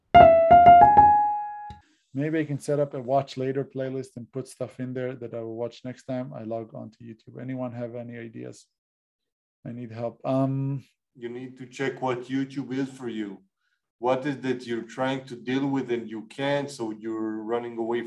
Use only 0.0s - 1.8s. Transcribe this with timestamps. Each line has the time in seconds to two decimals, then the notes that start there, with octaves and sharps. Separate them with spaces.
0.15 F5
0.20 E5
0.51 F5
0.66 F5
0.81 G#5
0.97 G#5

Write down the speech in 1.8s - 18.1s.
Maybe I can set up a watch later playlist and put stuff in there that I will watch next time I log on to YouTube. Anyone have any ideas? I need help. Um, You need to check what YouTube is for you. What is that you're trying to deal with and you can't, so you're running away